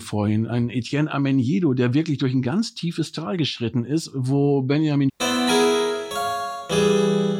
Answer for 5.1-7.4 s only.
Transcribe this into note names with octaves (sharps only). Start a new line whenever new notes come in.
B3 E4 C5 D5
E4 G#4 A#4 G#5 A#5 B5
C#5 F5
E3 G3 G#4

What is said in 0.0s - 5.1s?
vorhin? Ein Etienne Amenido, der wirklich durch ein ganz tiefes Tal geschritten ist, wo Benjamin